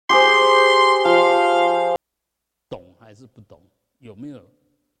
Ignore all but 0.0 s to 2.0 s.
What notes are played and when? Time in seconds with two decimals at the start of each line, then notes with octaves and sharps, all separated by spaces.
0.10 G4 G#4 C5 C6
1.05 F3 F5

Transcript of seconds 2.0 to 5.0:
懂还是不懂，有没有